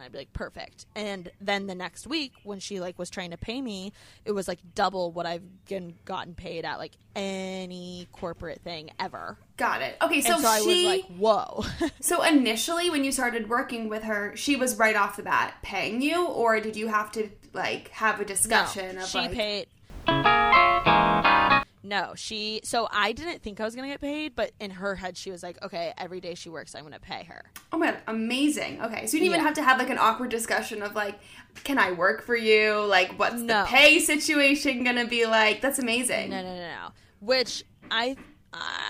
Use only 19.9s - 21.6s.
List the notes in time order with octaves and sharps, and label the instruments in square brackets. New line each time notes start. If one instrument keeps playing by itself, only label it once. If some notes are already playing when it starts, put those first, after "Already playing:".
[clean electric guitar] C#3 E4
A#3 G#4 A#4
F4 C#5 E5 C6
E3 G#3 A#3 C#4 D#4
G3 C#4 D#4 F4 B4
B1 C#4 D#5